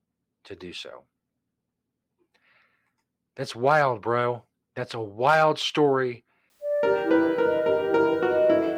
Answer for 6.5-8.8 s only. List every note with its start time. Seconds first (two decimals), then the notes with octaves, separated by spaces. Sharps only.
6.62 D5
6.83 G4 A#4
7.04 E4
7.11 B4
7.25 B4
7.38 A#4
7.45 D#5
7.66 G4 A#4
7.87 E4
7.94 A#4
8.08 B4
8.22 F#4
8.29 D#5
8.50 E4 A4